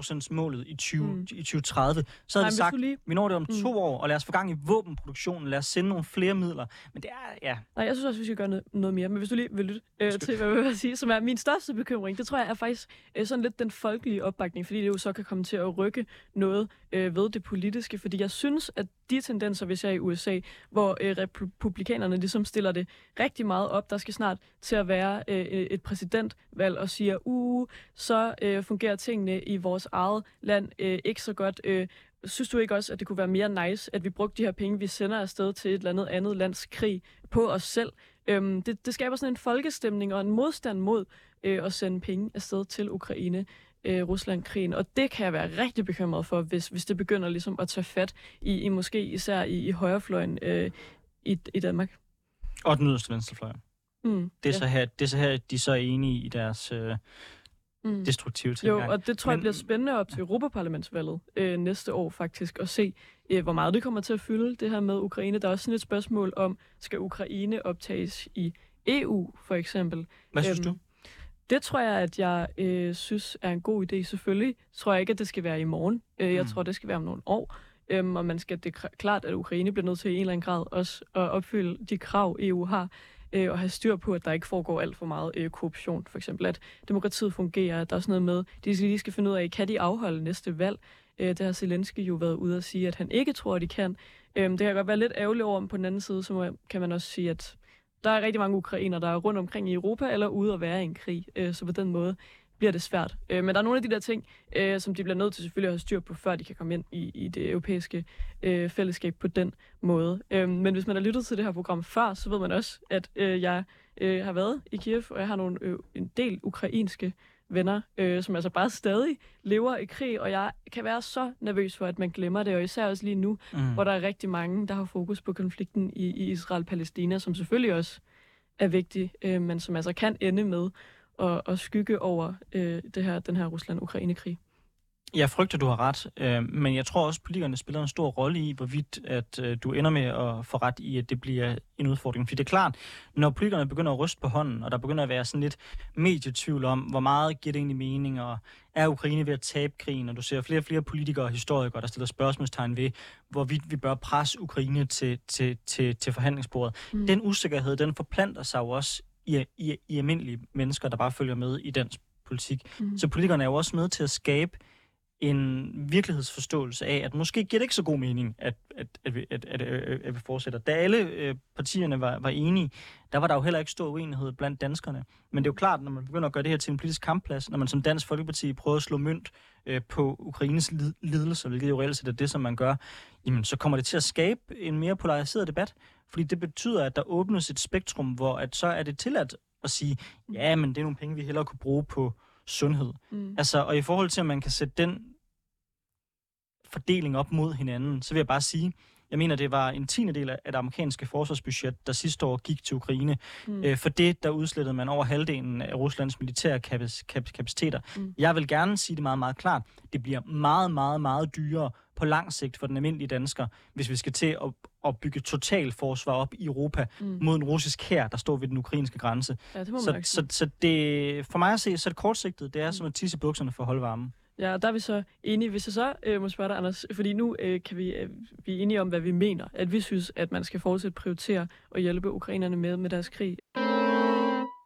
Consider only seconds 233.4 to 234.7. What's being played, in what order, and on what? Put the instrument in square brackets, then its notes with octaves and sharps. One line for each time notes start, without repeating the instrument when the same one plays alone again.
[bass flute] A3 [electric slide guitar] C4 [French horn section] C#4 A#4 [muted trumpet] B5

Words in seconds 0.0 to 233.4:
2% målet i, 20, mm. i 2030. Så havde Nej, vi sagt, lige... vi når det om mm. to år, og lad os få gang i våbenproduktionen, lad os sende nogle flere midler. Men det er, ja. Nej, jeg synes også, vi skal gøre noget, noget mere. Men hvis du lige vil lytte øh, til, hvad jeg vil sige, som er min største bekymring, det tror jeg er faktisk øh, sådan lidt den folkelige opbakning, fordi det jo så kan komme til at rykke noget øh, ved det politiske, fordi jeg synes, at de tendenser, vi ser i USA, hvor øh, republikanerne ligesom stiller det rigtig meget op. Der skal snart til at være øh, øh, et præsidentvalg og siger, uh, så øh, fungerer tingene i vores eget land øh, ikke så godt. Øh, synes du ikke også, at det kunne være mere nice, at vi brugte de her penge, vi sender afsted til et eller andet andet lands krig på os selv? Øhm, det, det skaber sådan en folkestemning og en modstand mod øh, at sende penge afsted til Ukraine øh, Rusland-krigen, og det kan jeg være rigtig bekymret for, hvis, hvis det begynder ligesom at tage fat i, i måske især i, i højrefløjen øh, i, i Danmark. Og den yderste venstrefløj. Mm, det, er ja. så her, det er så her, de så er enige i deres øh, mm. destruktive tilgang. Jo, og det tror jeg bliver spændende op til Europaparlamentsvalget øh, næste år faktisk, at se, øh, hvor meget det kommer til at fylde, det her med Ukraine. Der er også sådan et spørgsmål om, skal Ukraine optages i EU, for eksempel? Hvad synes øhm, du? Det tror jeg, at jeg øh, synes er en god idé. Selvfølgelig tror jeg ikke, at det skal være i morgen. Øh, jeg mm. tror, det skal være om nogle år. Øhm, og man skal det er klart, at Ukraine bliver nødt til i en eller anden grad også at opfylde de krav, EU har, øh, og have styr på, at der ikke foregår alt for meget øh, korruption. For eksempel, at demokratiet fungerer. At der er sådan noget med, de skal lige skal finde ud af, kan de afholde næste valg? Øh, det har Zelensky jo været ude at sige, at han ikke tror, at de kan. Øh, det kan godt være lidt ærgerligt over, men på den anden side, så kan man også sige, at der er rigtig mange ukrainer, der er rundt omkring i Europa eller ude at være i en krig. Øh, så på den måde bliver det svært. Øh, men der er nogle af de der ting, øh, som de bliver nødt til selvfølgelig at have styr på, før de kan komme ind i, i det europæiske øh, fællesskab på den måde. Øh, men hvis man har lyttet til det her program før, så ved man også, at øh, jeg øh, har været i Kiev, og jeg har nogle, øh, en del ukrainske venner, øh, som altså bare stadig lever i krig, og jeg kan være så nervøs for, at man glemmer det, og især også lige nu, mm. hvor der er rigtig mange, der har fokus på konflikten i, i Israel-Palæstina, som selvfølgelig også er vigtig, øh, men som altså kan ende med at, at skygge over øh, det her, den her Rusland-Ukraine-krig. Jeg frygter, du har ret, øh, men jeg tror også, at politikerne spiller en stor rolle i, hvorvidt at øh, du ender med at få ret i, at det bliver en udfordring. For det er klart, når politikerne begynder at ryste på hånden, og der begynder at være sådan lidt medietvivl om, hvor meget giver det egentlig mening, og er Ukraine ved at tabe krigen, og du ser flere og flere politikere og historikere, der stiller spørgsmålstegn ved, hvorvidt vi bør presse Ukraine til, til, til, til forhandlingsbordet. Mm. Den usikkerhed, den forplanter sig jo også i, i, i almindelige mennesker, der bare følger med i dansk politik. Mm. Så politikerne er jo også med til at skabe en virkelighedsforståelse af, at måske giver det ikke så god mening, at, at, at, vi, at, at, at vi fortsætter. Da alle øh, partierne var, var enige, der var der jo heller ikke stor uenighed blandt danskerne. Men det er jo klart, når man begynder at gøre det her til en politisk kampplads, når man som Dansk Folkeparti prøver at slå mønt øh, på Ukraines lid- lidelser, hvilket jo reelt set er det, som man gør, jamen så kommer det til at skabe en mere polariseret debat. Fordi det betyder, at der åbnes et spektrum, hvor at så er det tilladt at sige, ja, men det er nogle penge, vi hellere kunne bruge på sundhed. Mm. Altså, og i forhold til, at man kan sætte den fordeling op mod hinanden, så vil jeg bare sige, jeg mener, det var en tiende del af det amerikanske forsvarsbudget, der sidste år gik til Ukraine. Mm. Øh, for det, der udslettede man over halvdelen af Ruslands militære kapaciteter. Mm. Jeg vil gerne sige det meget, meget klart. Det bliver meget, meget, meget dyrere på lang sigt for den almindelige dansker, hvis vi skal til at, at bygge total forsvar op i Europa mm. mod en russisk hær, der står ved den ukrainske grænse. Ja, det må så, så, så det, for mig at se, så er det kortsigtet. Det er mm. som at tisse bukserne for at holde varmen. Ja, der er vi så enige. Hvis jeg så øh, må spørge dig, Anders, fordi nu øh, kan vi øh, vi er enige om, hvad vi mener. At vi synes, at man skal fortsætte prioritere og hjælpe ukrainerne med med deres krig